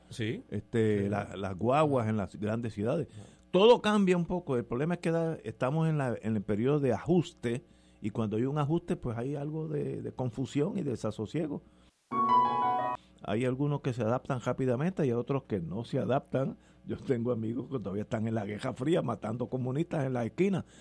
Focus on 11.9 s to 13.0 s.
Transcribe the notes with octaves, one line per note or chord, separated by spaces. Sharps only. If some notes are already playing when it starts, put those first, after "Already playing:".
B2 A#3 C#6
B5
G#5
F#5
D#5